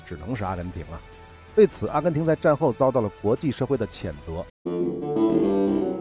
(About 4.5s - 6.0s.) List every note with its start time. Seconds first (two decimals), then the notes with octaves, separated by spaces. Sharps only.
4.65 F2
4.80 D1
5.01 D3
5.15 A2
5.29 D#1
5.43 G2
5.67 C2
5.81 F#3